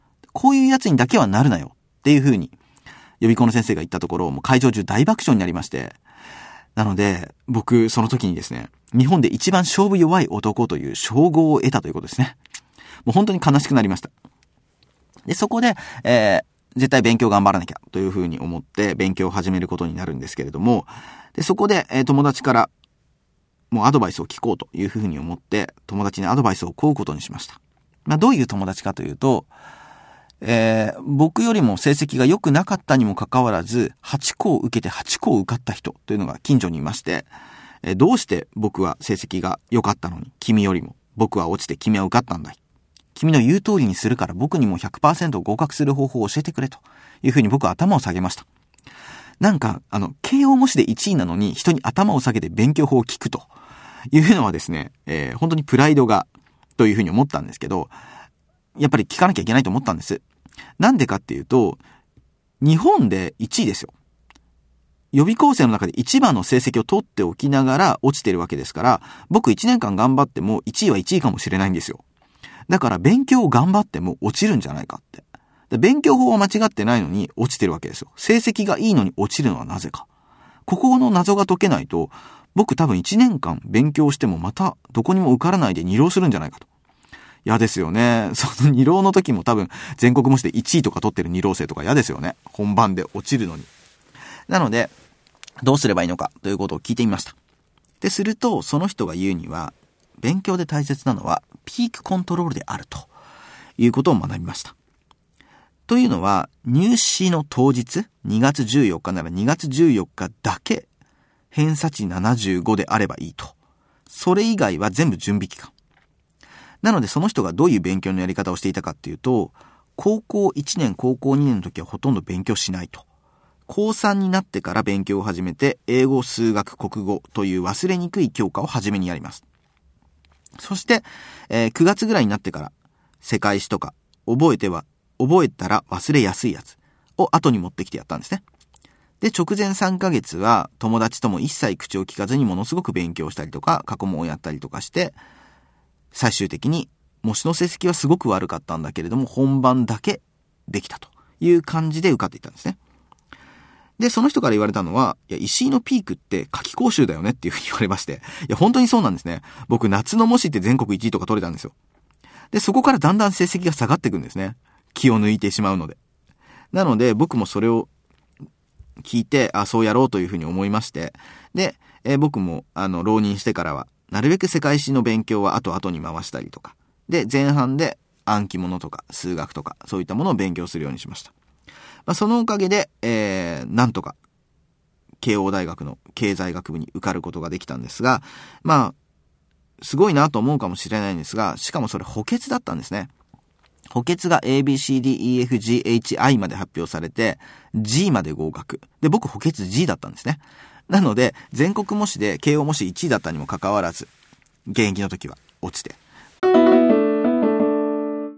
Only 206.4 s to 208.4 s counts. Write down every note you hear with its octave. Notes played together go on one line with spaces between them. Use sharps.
F#4
B3 E4
F#4
B3 E4
A3 D4
B3 E4
A3 D4
A3 D4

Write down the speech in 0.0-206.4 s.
こういうやつにだけはなるなよっていうふうに予備校の先生が言ったところ、もう会場中大爆笑になりまして、なので、僕、その時にですね、日本で一番勝負弱い男という称号を得たということですね。もう本当に悲しくなりました。で、そこで、えー、絶対勉強頑張らなきゃというふうに思って勉強を始めることになるんですけれども、で、そこで、えー、友達からもうアドバイスを聞こうというふうに思って友達にアドバイスを請うことにしました。まあ、どういう友達かというと、えー、僕よりも成績が良くなかったにもかかわらず、8校受けて8校受かった人というのが近所にいまして、えー、どうして僕は成績が良かったのに、君よりも、僕は落ちて君は受かったんだ。君の言う通りにするから僕にも100%合格する方法を教えてくれと いうふうに僕は頭を下げました。なんか、あの、慶応模試で1位なのに人に頭を下げて勉強法を聞くと いうのはですね、えー、本当にプライドがというふうに思ったんですけど、やっぱり聞かなきゃいけないと思ったんです。なんでかっていうと、日本で1位ですよ。予備校生の中で一番の成績を取っておきながら落ちてるわけですから、僕1年間頑張っても1位は1位かもしれないんですよ。だから勉強を頑張っても落ちるんじゃないかって。勉強法は間違ってないのに落ちてるわけですよ。成績がいいのに落ちるのはなぜか。ここの謎が解けないと、僕多分1年間勉強してもまたどこにも受からないで二浪するんじゃないかと。嫌ですよね。その二浪の時も多分全国模試で1位とか取ってる二浪生とか嫌ですよね。本番で落ちるのに。なので、どうすればいいのかということを聞いてみました。で、すると、その人が言うには、勉強で大切なのはピークコントロールであるということを学びました。というのは、入試の当日、2月14日なら2月14日だけ 偏差値75であればいいと。それ以外は全部準備期間。なのでその人がどういう勉強のやり方をしていたかっていうと、高校1年、高校2年の時はほとんど勉強しないと。高3になってから勉強を始めて、英語、数学、国語という忘れにくい教科を初めにやります。そして、えー、9月ぐらいになってから、世界史とか、覚えては、覚えたら忘れやすいやつを後に持ってきてやったんですね。で、直前3ヶ月は友達とも一切口を聞かずにものすごく勉強したりとか、過去問をやったりとかして、最終的に模試の成績はすごく悪かったんだけれども、本番だけできたという感じで受かっていったんですね。で、その人から言われたのは、いや、石井のピークって夏季講習だよねっていうふうに言われまして、いや、本当にそうなんですね。僕、夏の模試って全国1位とか取れたんですよ。で、そこからだんだん成績が下がっていくんですね。気を抜いてしまうので。なので、僕もそれを聞いて、あ、そうやろうというふうに思いまして、で、え、僕も、あの、浪人してからは、なるべく世界史の勉強は後々に回したりとか。で、前半で暗記物とか数学とかそういったものを勉強するようにしました。まあ、そのおかげで、えー、なんとか、慶応大学の経済学部に受かることができたんですが、まあ、すごいなと思うかもしれないんですが、しかもそれ補欠だったんですね。補欠が ABCDEFGHI まで発表されて、G まで合格。で、僕補欠 G だったんですね。なので、全国模試で慶応模試1位だったにもかかわらず、現役の時は落ちて、